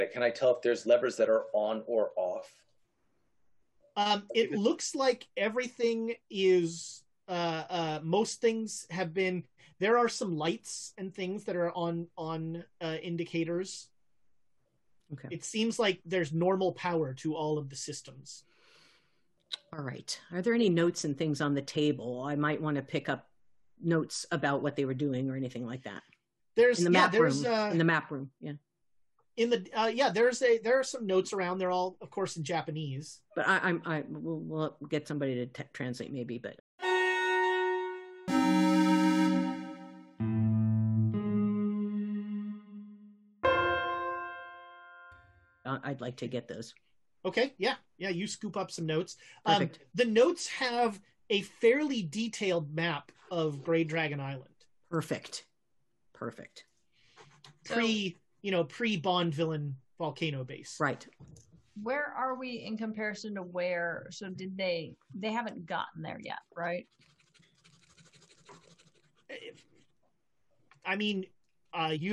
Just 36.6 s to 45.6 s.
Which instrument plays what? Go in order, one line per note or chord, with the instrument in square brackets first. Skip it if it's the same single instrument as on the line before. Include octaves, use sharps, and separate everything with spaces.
[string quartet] F#4 A#5
[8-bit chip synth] F#3 C4 D#4
[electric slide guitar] A2
G#3
[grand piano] F4 C5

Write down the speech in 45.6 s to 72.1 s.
I, I'd like to get those. Okay, yeah, yeah. You scoop up some notes. Um, Perfect. the notes have a fairly detailed map of Grey Dragon Island, Perfect. Perfect. pre you know pre Bond villain volcano base. Right. Where are we in comparison to where? So did they? They haven't gotten there yet, right? I mean, uh, you